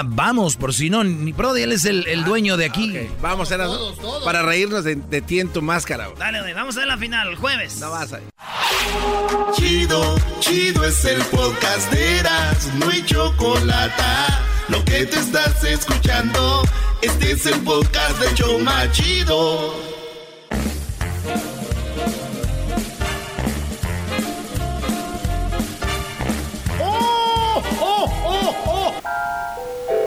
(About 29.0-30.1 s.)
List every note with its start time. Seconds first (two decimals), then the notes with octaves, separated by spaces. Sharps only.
29.05 F5 G#5 A#5 B5 F6 G6
29.57 B4 G5
29.88 G4 A4 B4 C5 E5 G5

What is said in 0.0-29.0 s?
vamos, por si no, ni Brody, él es el, el dueño de aquí. Vamos, Erasmo, para reírnos de, de ti en tu máscara. güey. Dale, vamos a ver la final, el jueves. No vas a ir. Chido, chido es el podcast de Eras, no hay chocolate. Lo que te estás escuchando, este es el podcast de Choma Chido. ¡Oh, oh, oh, oh,